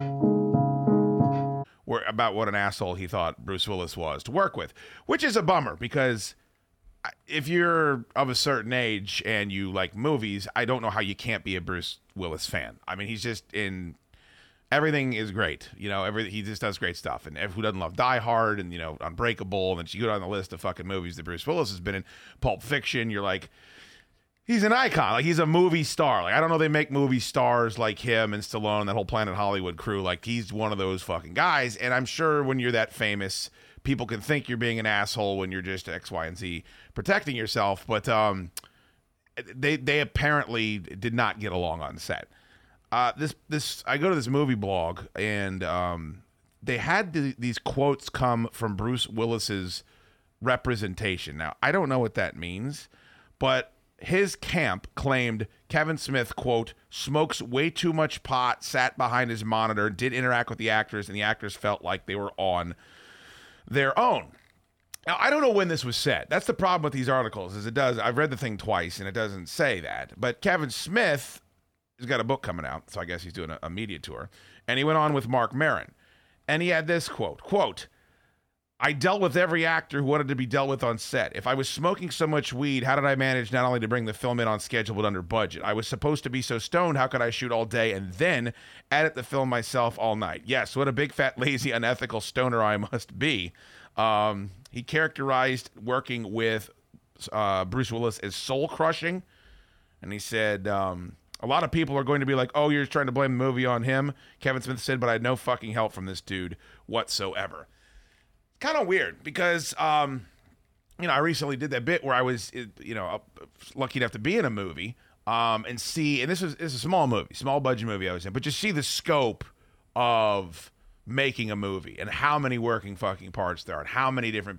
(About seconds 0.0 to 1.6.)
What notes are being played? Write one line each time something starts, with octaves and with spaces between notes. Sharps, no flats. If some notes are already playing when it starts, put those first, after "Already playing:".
Already playing: C#3
G#3 D#4
C#3
G#3 D#4
C#3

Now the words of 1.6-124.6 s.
where about what an asshole he thought Bruce Willis was to work with, which is a bummer because if you're of a certain age and you like movies, I don't know how you can't be a Bruce Willis fan. I mean, he's just in everything is great. You know, every he just does great stuff. And who doesn't love Die Hard and you know Unbreakable? And then you go down the list of fucking movies that Bruce Willis has been in. Pulp Fiction. You're like, he's an icon. Like he's a movie star. Like I don't know they make movie stars like him and Stallone, that whole Planet Hollywood crew. Like he's one of those fucking guys. And I'm sure when you're that famous, people can think you're being an asshole when you're just X, Y, and Z protecting yourself. But um, they they apparently did not get along on set. Uh, this this I go to this movie blog and um, they had the, these quotes come from Bruce Willis's representation. Now I don't know what that means, but his camp claimed Kevin Smith quote smokes way too much pot, sat behind his monitor, did interact with the actors, and the actors felt like they were on their own. Now I don't know when this was said. That's the problem with these articles, is it does. I've read the thing twice and it doesn't say that. But Kevin Smith he's got a book coming out, so I guess he's doing a, a media tour. And he went on with Marc Maron, and he had this quote: "quote I dealt with every actor who wanted to be dealt with on set. If I was smoking so much weed, how did I manage not only to bring the film in on schedule but under budget? I was supposed to be so stoned. How could I shoot all day and then edit the film myself all night? Yes, what a big fat lazy unethical stoner I must be." Um, he characterized working with uh, Bruce Willis as soul crushing, and he said. Um, a lot of people are going to be like, "Oh, you're trying to blame the movie on him." Kevin Smith said, "But I had no fucking help from this dude whatsoever." Kind of weird because, um, you know, I recently did that bit where I was, you know, lucky enough to be in a movie um, and see, and this was this is a small movie, small budget movie I was in, but just see the scope of making a movie and how many working fucking parts there are and how many different